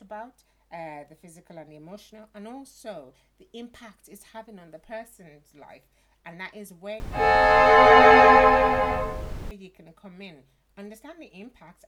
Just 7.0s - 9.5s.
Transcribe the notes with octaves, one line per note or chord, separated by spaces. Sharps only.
C4 A4 C5 D#5 F#5 G#5